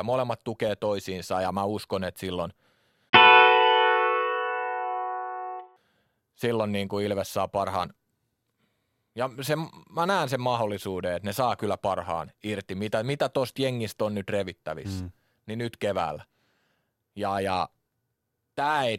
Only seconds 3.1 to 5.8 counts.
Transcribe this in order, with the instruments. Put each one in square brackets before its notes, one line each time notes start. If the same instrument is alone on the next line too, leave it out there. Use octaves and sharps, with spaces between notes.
[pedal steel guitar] F#4 A4 B4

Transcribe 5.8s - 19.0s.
silloin niin kuin Ilves saa parhaan. Ja se, mä näen sen mahdollisuuden, että ne saa kyllä parhaan irti. Mitä, mitä tosta jengistä on nyt revittävissä, mm. niin nyt keväällä. Ja, ja tämä ei